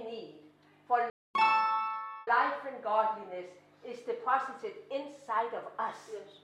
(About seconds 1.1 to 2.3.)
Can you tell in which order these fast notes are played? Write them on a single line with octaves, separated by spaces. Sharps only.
C#6 A5 E6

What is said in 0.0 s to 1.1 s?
need for